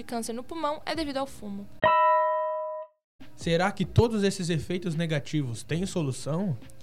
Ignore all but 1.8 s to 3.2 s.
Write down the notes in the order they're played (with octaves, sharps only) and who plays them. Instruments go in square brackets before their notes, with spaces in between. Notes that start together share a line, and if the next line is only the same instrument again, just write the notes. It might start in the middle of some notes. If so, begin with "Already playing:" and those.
[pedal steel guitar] D#5 B5 E6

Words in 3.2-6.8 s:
Será que todos esses efeitos negativos têm solução?